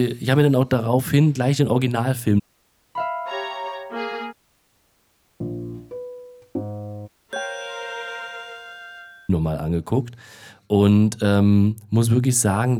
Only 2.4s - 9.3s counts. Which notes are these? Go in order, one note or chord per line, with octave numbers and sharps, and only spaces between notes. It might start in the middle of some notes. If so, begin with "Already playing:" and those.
E5 F5 B5
G4 C#5 A#5
A#3 G#4
A#1
B4
G#2
A#4 C5 C#5 F5 G5 G6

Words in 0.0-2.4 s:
ich habe mir dann auch daraufhin gleich den Originalfilm